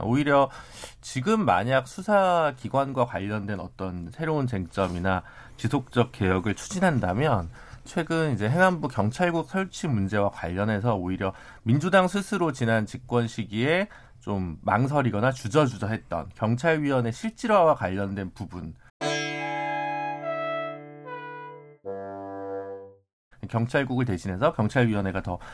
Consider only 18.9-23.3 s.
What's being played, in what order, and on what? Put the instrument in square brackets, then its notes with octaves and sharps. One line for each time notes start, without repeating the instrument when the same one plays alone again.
[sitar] D3 E4
[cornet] G#5
E5
B4
[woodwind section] G2